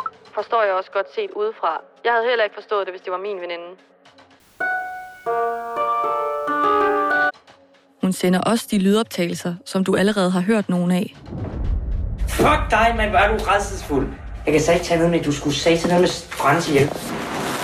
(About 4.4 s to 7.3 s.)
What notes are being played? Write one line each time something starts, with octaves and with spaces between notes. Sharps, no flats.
F#5
A#3
D5
A4
D4
G#4
G4
F#5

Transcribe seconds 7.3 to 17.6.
Hun sender også de lydoptagelser, som du allerede har hørt nogen af. Fuck dig, mand. Hvor er du rædselsfuld. Jeg kan sagt tage noget med, du skulle sige til noget med Frans ihjel.